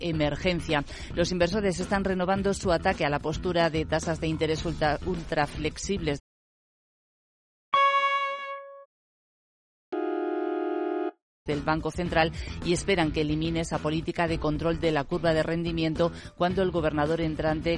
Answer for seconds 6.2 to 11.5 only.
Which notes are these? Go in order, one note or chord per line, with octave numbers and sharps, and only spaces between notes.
C#5 C#6
D#4 F4 F#4 G#4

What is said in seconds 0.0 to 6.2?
emergencia. Los inversores están renovando su ataque a la postura de tasas de interés ultra, ultra flexibles